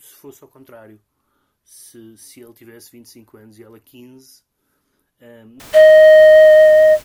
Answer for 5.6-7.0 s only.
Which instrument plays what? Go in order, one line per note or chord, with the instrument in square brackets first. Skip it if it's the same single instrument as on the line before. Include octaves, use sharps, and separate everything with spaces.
[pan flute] D#5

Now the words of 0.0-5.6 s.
se fosse ao contrário. Se, se ele tivesse 25 anos e ela 15, um,